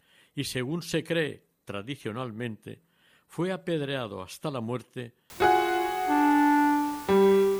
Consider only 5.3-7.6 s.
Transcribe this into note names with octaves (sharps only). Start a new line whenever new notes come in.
F4 F#4 G#4 F#5
D4
G3 G4